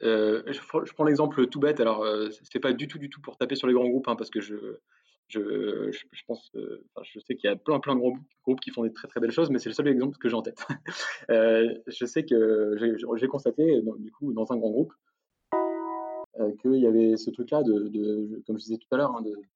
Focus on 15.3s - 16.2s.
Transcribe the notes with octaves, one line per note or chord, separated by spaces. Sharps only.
E4 F#4 D#5 F#5 A#5 B5